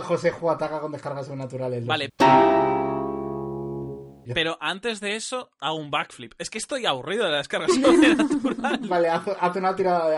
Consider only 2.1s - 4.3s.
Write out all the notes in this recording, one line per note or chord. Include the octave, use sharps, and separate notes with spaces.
C#2 C#3 E4 G4 A#5